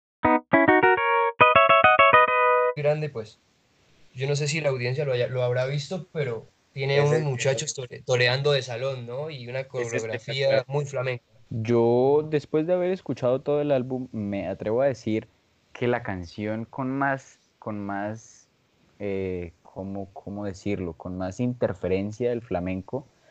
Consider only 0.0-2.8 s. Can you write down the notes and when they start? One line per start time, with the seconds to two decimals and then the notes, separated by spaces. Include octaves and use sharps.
0.25 B3 D#4
0.53 C#4 E4
0.68 D#4 F#4
0.83 F#4 A#4
0.97 A#4 C#5
1.41 B4 D#5
1.56 C#5 E5
1.69 C#5 E5
1.84 D#5 F#5
1.99 C#5 E5
2.13 B4 D#5
2.28 B4 D#5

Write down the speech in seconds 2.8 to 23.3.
grande pues. Yo no sé si la audiencia lo, haya- lo habrá visto, pero tiene Ese- unos muchachos tore- toreando de salón, ¿no? Y una coreografía espectacular. muy flamenca. Yo, después de haber escuchado todo el álbum, me atrevo a decir que la canción con más, con más, eh, ¿cómo, cómo decirlo? Con más interferencia del flamenco